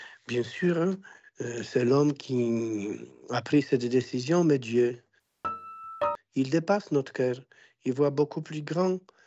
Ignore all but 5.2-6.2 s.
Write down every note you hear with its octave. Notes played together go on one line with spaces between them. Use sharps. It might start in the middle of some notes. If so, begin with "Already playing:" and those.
E6
D5 A#5 D#6 E6